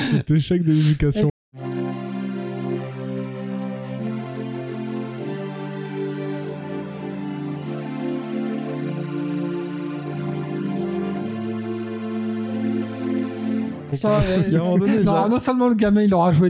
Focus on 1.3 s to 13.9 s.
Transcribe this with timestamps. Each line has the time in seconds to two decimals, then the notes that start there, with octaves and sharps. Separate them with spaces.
1.52 C3 G3 F4
2.73 C3 G3 C4
3.94 C3 A3 F4
5.15 D3 G3 D4 G4
6.35 F2 D3 G3 D4
7.56 D3 A3 C4 F4
8.77 D3 F3 D4 F4
9.98 F2 D3 G3 F4
11.18 A2 A3 F4
12.39 A2 A3 C4 F4
13.60 F2 D3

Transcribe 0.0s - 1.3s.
Cet échec de l'éducation.